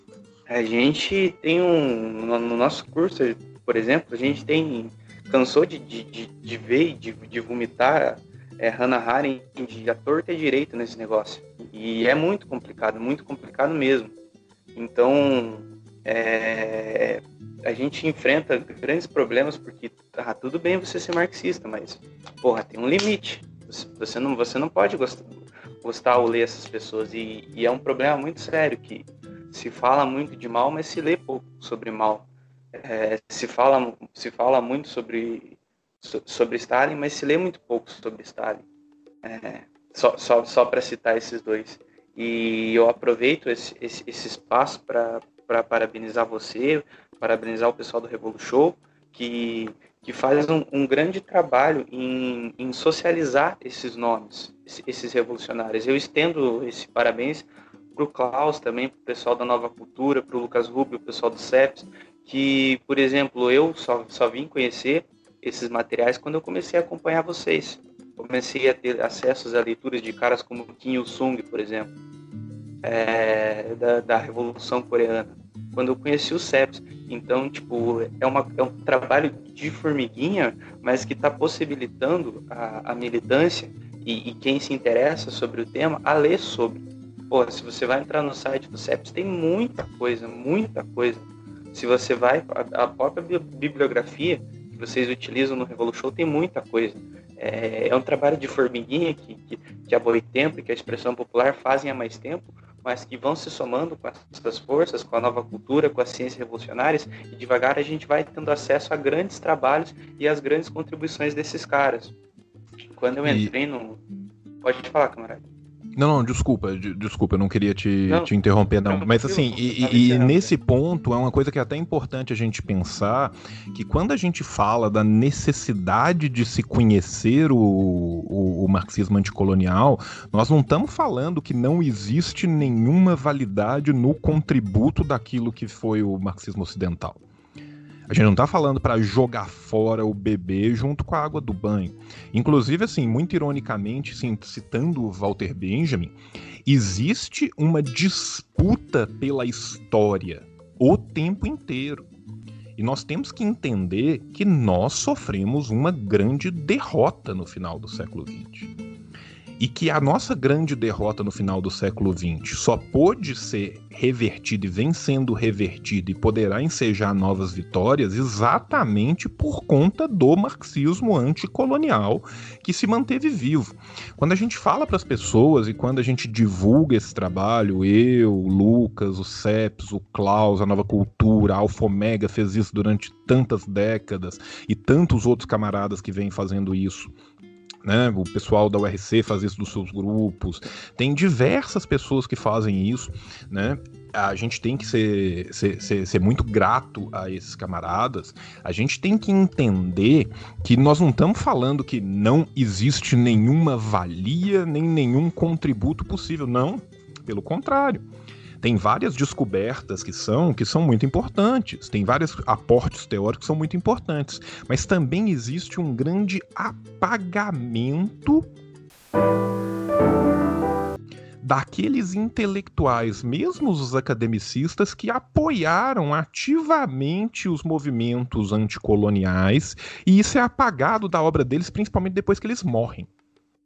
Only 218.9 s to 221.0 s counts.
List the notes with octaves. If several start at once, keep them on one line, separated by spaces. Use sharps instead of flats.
A2 E3 G3 B4 D5
D5
E2 D3 G3 A4 C5
D4
E4
G4 B4